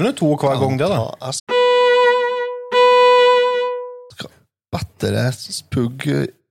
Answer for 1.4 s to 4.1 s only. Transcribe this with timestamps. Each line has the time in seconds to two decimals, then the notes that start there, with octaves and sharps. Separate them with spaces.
1.50 B4
2.73 B4